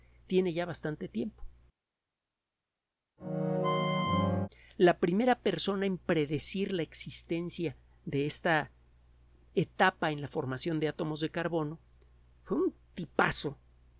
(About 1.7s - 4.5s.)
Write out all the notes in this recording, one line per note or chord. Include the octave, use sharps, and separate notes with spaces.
D#3 F#3 A#3
C6
G2 F3 C#4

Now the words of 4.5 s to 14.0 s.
La primera persona en predecir la existencia de esta etapa en la formación de átomos de carbono fue un tipazo,